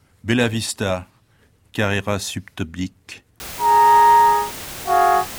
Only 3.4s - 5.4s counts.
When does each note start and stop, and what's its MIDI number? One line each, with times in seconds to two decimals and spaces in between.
3.61 4.46 68
3.61 4.46 82
4.88 5.20 66
4.88 5.20 68
4.88 5.20 77